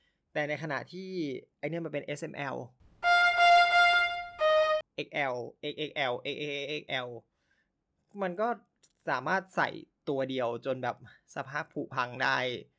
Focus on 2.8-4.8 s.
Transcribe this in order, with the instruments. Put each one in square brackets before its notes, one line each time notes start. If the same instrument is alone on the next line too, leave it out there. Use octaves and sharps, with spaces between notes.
[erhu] F5
F5
F5
D#5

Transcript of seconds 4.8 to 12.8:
XL XXL XXL มันก็สามารถใส่ตัวเดียวจนแบบสภาพผุพังได้